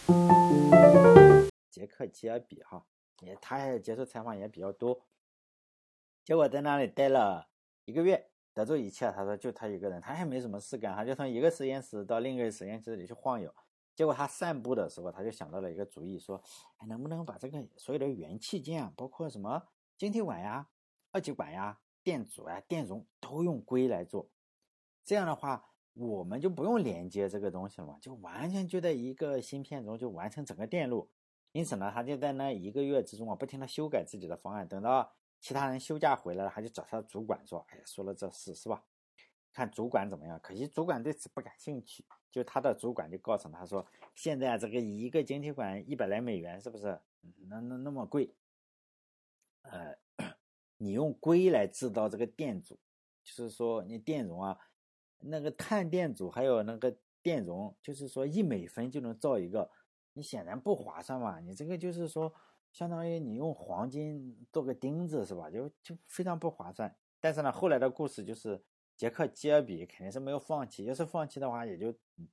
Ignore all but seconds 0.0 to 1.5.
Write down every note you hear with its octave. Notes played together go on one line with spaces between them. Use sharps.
F3
F3 A5
D3
F3 E5
D5
F3 C#5
A#4
D2 G4
G4